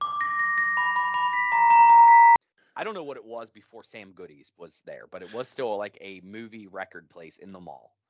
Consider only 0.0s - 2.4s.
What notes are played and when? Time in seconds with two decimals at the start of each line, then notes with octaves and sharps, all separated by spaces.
0.01 D6
0.21 A#6
0.39 A#6
0.58 A#6
0.77 B5
0.96 B5
1.14 B5
1.33 B6
1.52 A#5
1.70 A#5
1.89 A#5
2.08 B6